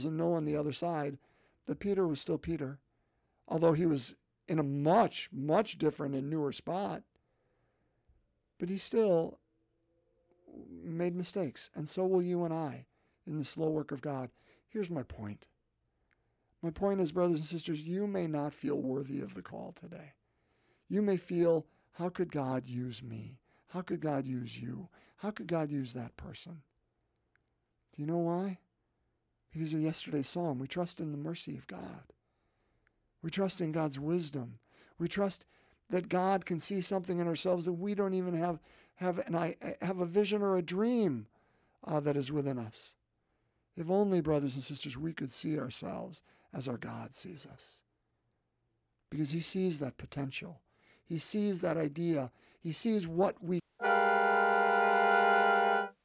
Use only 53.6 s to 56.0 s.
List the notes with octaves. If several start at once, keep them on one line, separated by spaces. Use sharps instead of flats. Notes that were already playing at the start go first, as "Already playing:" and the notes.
G3 G#3 A#4 B4 F5